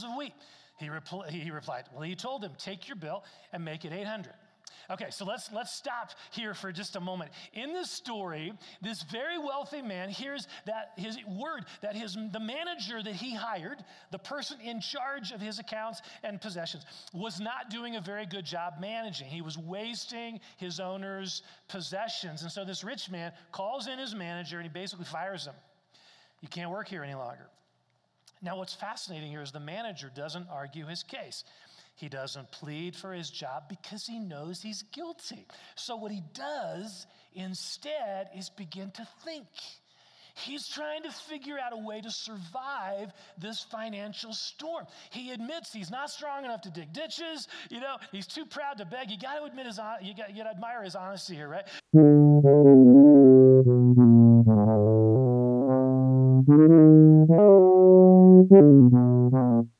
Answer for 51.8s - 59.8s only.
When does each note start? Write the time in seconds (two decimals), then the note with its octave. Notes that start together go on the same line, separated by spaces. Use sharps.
51.93 D#3
52.02 D3
52.43 C#3
52.53 D3
52.63 C#3
52.74 C3
52.84 B2
52.94 C#3
53.03 D3
53.14 C#3
53.24 C3
53.65 B2
53.96 B2
54.04 A#2
54.46 A2
54.55 G#2
54.65 A2
54.76 G#2
54.86 A2
55.16 C3
55.26 B2
55.61 C#3
55.67 C3
56.47 D3
56.57 D#3
56.68 E3
56.78 D#3
57.28 E3
57.38 G#3
57.48 G3
57.58 F#3
58.50 G3
58.60 D3
58.71 C#3
58.81 B2
58.91 B2
59.31 C3
59.41 B2
59.51 A#2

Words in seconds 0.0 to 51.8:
of wheat. He, repl- he replied, Well, he told him, Take your bill and make it 800. Okay, so let's let's stop here for just a moment. In this story, this very wealthy man hears that his word that his the manager that he hired, the person in charge of his accounts and possessions, was not doing a very good job managing. He was wasting his owner's possessions. And so this rich man calls in his manager and he basically fires him. You can't work here any longer. Now, what's fascinating here is the manager doesn't argue his case. He doesn't plead for his job because he knows he's guilty. So, what he does instead is begin to think. He's trying to figure out a way to survive this financial storm. He admits he's not strong enough to dig ditches. You know, he's too proud to beg. You got to admit his, you got, you got to admire his honesty here, right?